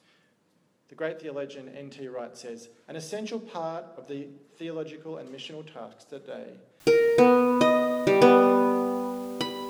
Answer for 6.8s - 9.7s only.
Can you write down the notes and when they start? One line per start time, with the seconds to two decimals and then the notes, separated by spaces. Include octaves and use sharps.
6.87 A#4
7.18 B3
7.61 D#5
8.07 G3
8.22 B3
9.41 B5